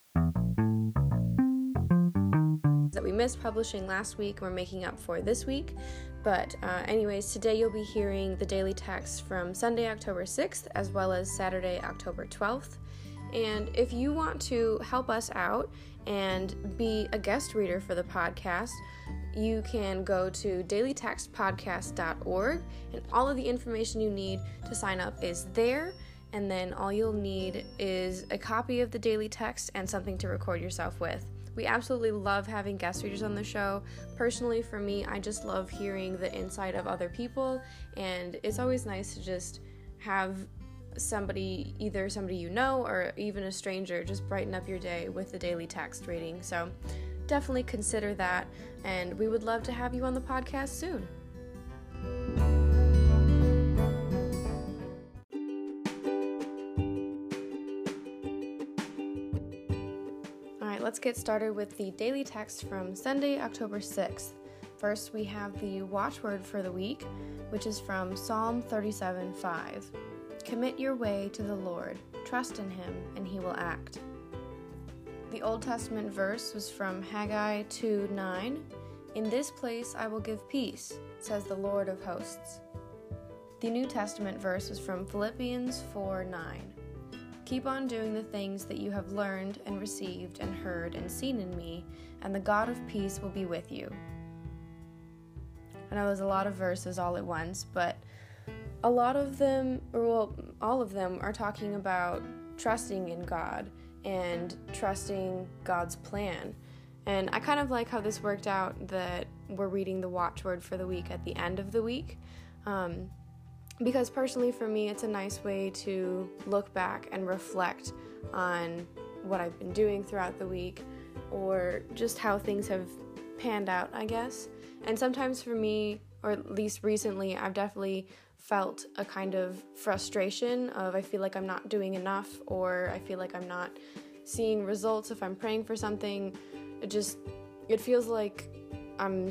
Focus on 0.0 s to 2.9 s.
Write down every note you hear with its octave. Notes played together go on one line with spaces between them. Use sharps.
E2
A#1
A2
C#2
A#1
C4
F1
F3
G2
D#3
D3